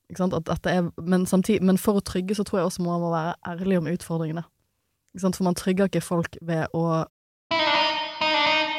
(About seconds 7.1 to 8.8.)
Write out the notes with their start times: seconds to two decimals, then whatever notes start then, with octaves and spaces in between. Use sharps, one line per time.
7.51 E4
7.59 D#4
7.67 D4
7.74 D#4
8.21 D#4
8.34 D4
8.46 D#4